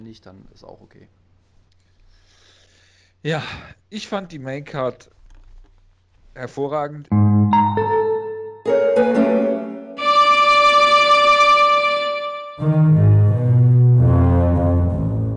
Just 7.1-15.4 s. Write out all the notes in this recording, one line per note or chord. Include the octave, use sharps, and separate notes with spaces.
G#2
A#5
A4
G#4 A#4 C#5
A#3 B4 G#5
F#3 A3 C#4 G4
D5 D6
D#3
G#2
B2
F2
F2
A1